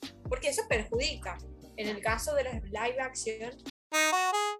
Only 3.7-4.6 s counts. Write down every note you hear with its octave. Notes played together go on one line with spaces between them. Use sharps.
D#4
F#4
G#4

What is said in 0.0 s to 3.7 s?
Porque eso perjudica. En el caso de las live action,